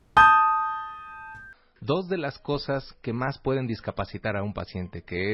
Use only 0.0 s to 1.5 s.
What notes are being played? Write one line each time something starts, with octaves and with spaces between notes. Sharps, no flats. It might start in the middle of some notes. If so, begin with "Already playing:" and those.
A5 D#6 G6